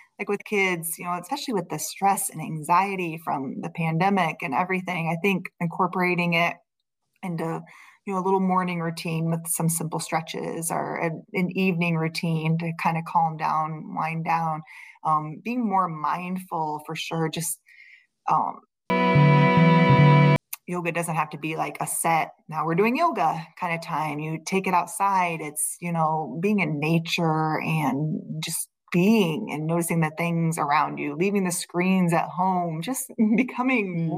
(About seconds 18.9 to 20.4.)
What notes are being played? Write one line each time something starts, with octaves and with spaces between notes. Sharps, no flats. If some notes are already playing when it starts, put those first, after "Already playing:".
Already playing: F#3 B3 E4
D3
E3
C#3
D3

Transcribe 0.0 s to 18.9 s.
like with kids, you know, especially with the stress and anxiety from the pandemic and everything, I think incorporating it into you know a little morning routine with some simple stretches or an, an evening routine to kind of calm down wind down. Um, being more mindful for sure just um,